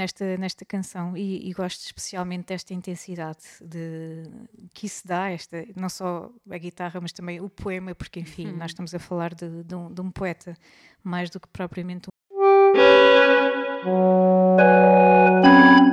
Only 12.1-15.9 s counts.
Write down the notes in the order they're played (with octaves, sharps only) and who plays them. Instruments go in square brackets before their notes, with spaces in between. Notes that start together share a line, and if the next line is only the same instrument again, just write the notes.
[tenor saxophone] G4
[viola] C#4 [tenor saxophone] B4
[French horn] F#3
[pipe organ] B4 G#5 [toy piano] D5
[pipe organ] C4 B5 G#6 [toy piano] C#4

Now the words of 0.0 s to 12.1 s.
nesta, nesta canção e, e, gosto especialmente desta intensidade de, que isso dá, esta, não só a guitarra, mas também o poema, porque enfim, uhum. nós estamos a falar de, de, um, de, um, poeta mais do que propriamente